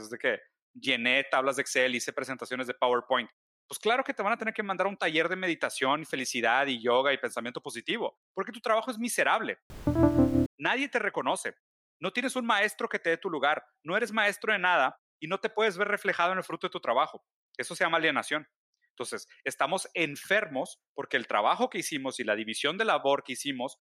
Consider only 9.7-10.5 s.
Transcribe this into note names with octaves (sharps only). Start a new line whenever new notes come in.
E2 B2 D4
E4
D4
C4